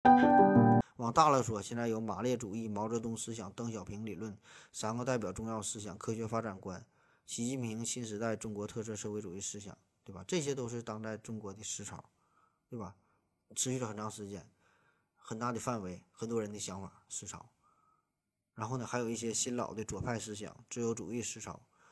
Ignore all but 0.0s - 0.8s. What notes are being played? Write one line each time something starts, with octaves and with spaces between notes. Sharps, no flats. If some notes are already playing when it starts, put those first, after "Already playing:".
B3 G5
D4
G3
A#2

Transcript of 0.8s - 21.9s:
往大了说，现在有马列主义、毛泽东思想、邓小平理论三个代表重要思想、科学发展观、习近平新时代中国特色社会主义思想，对吧？这些都是当代中国的思潮，对吧？持续了很长时间，很大的范围，很多人的想法，思潮。然后呢，还有一些新老的左派思想，自由主义思潮、